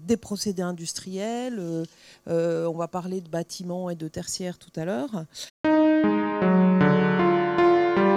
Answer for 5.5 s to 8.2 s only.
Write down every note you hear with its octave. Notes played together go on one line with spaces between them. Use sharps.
D#4
G#3
F#3
D3
F4
F4
G3